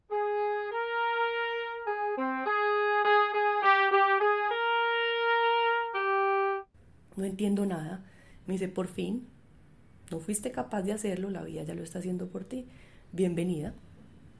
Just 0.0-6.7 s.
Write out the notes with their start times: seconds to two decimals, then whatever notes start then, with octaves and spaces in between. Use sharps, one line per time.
0.11 G#4
0.71 A#4
1.87 G#4
2.17 C4
2.45 G#4
3.04 G#4
3.33 G#4
3.62 G4
3.91 G4
4.21 G#4
4.50 A#4
5.95 G4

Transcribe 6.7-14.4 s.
No entiendo nada. Me dice, por fin, no fuiste capaz de hacerlo, la vida ya lo está haciendo por ti. Bienvenida.